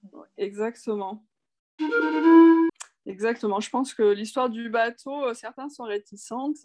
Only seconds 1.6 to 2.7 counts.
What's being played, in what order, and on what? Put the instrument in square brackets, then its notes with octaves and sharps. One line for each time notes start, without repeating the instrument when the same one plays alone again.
[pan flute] D#4
A#4
D#4
D#4
E4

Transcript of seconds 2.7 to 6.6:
Exactement. Je pense que l'histoire du bateau, euh, certains sont réticentes.